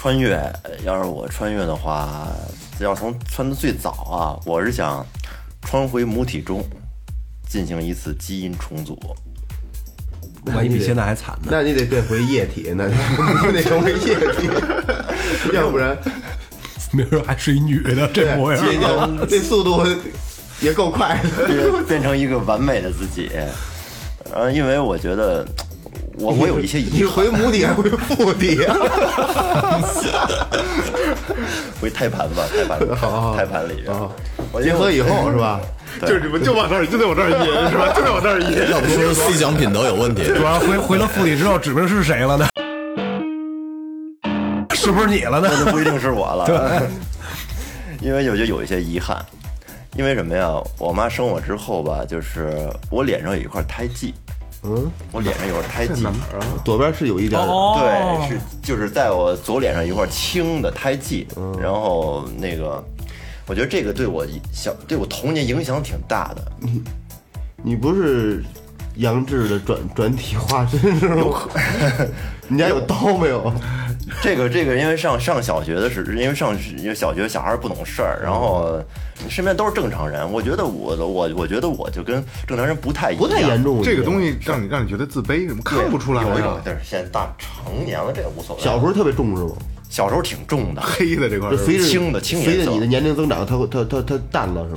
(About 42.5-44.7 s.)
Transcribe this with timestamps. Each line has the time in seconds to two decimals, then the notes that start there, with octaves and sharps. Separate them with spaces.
42.57 D#4 D5
42.97 G3 A4 B4 F5
43.19 D#4
44.24 F2 F3 G#3 D4 D5 A#5